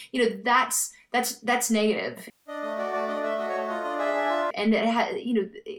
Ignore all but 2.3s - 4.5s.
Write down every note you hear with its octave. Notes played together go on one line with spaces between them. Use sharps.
D4 D#5
A3 D#5
F#4 D5
A3 D5
D4 D#5
A3 E5
F#4 D#5
C#5
A3
F4 D#5
D4 D#5
G#4 E5
D4
F4